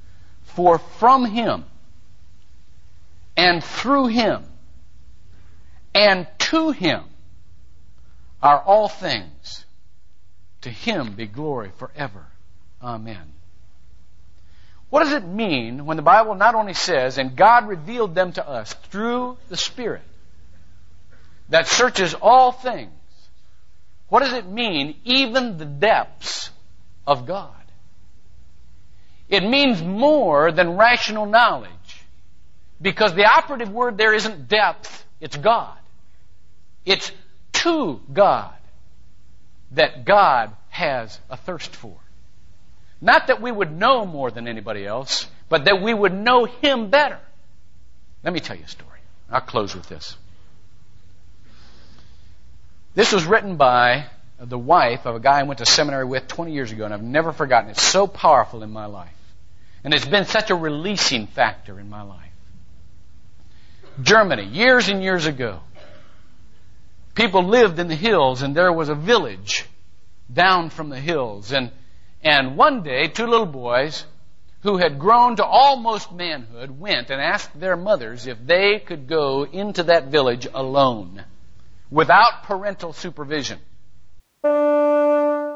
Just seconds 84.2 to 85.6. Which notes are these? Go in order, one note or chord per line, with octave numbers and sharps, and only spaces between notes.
D4